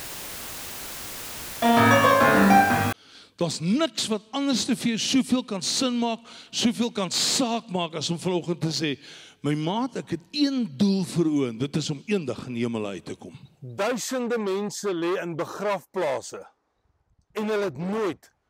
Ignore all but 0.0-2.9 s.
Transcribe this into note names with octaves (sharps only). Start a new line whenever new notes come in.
A#3
A1
C#5
C5
D2
G2
G5
G#1